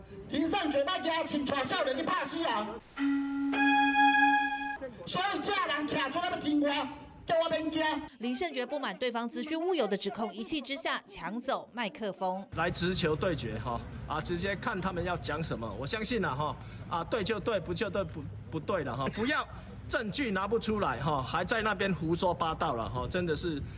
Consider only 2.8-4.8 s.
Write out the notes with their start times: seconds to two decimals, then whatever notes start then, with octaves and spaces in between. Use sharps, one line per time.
2.98 C#4
3.53 G#5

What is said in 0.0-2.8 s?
林胜觉把家亲带少年去拍死人，